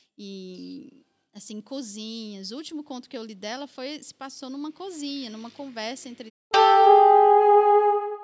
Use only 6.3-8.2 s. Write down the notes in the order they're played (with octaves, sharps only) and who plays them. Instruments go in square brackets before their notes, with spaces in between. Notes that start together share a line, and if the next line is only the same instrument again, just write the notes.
[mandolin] G4 [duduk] A4
[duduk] G#4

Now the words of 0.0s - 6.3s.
e assim, cozinhas. O último conto que eu li dela foi se passou numa cozinha, numa conversa entre